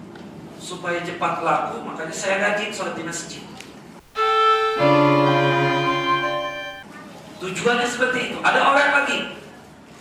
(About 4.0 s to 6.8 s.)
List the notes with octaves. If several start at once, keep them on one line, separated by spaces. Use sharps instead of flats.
A4 G5 E6
C#3 D4 F4 D5 B5
G5
C6
D5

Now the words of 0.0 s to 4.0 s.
Supaya cepat laku makanya saya rajin sholat di masjid.